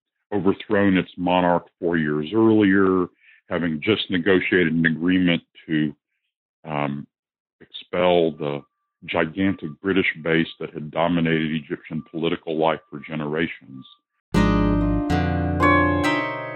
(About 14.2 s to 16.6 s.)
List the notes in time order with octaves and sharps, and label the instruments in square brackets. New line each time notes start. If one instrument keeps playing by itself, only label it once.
[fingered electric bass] G#1 F3 [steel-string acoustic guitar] G#3 [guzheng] D4 D#4 D#5
[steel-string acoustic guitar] F4
[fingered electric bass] F2 [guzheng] B2 D3
[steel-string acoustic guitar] D4 F4 G#5 [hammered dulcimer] C5 C#5
[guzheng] D#4 E5 G5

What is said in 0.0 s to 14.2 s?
overthrown its monarch four years earlier, having just negotiated an agreement to um, expel the gigantic British base that had dominated Egyptian political life for generations.